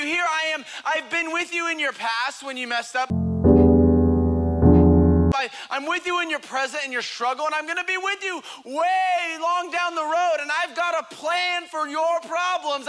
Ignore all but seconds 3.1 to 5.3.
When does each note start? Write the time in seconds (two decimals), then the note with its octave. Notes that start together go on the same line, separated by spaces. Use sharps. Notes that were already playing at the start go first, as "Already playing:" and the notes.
Already playing: F2 C3 F3 A3
3.44 E2 D3 G3 B3
4.62 E2 D3 F3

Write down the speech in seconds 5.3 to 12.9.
I, I'm with you in your present and your struggle, and I'm going to be with you way long down the road. And I've got a plan for your problems.